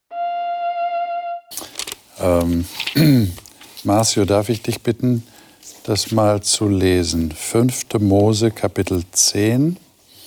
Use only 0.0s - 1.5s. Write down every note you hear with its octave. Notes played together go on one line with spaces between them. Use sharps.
F5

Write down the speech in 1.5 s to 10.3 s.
Ähm, Marcio, darf ich dich bitten, das mal zu lesen? 5. Mose, Kapitel 10,